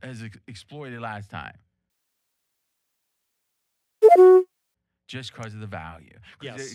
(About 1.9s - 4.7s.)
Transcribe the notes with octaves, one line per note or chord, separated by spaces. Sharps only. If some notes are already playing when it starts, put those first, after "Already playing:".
A4
F5
F#4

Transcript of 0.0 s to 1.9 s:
has ex- exploited last time,